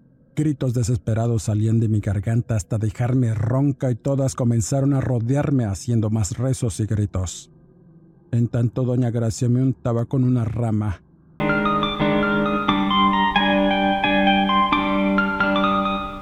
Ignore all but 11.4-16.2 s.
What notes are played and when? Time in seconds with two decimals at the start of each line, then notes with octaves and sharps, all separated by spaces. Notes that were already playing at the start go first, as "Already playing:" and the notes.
Already playing: D#3 G#3 D4
11.49 F6
11.65 D#6
11.83 D6
12.00 D#3 G#3 D4
12.23 F6
12.46 D#6
12.68 G3 D4 D6
12.91 C6
13.13 A#5
13.36 G3 D4 G#5
13.71 G5
14.04 G3 D4 G#5
14.27 G5
14.49 C6
14.72 G3 D4 D6
15.18 F6
15.40 G3 D4 F6
15.56 D6
15.64 D#6
15.85 D#6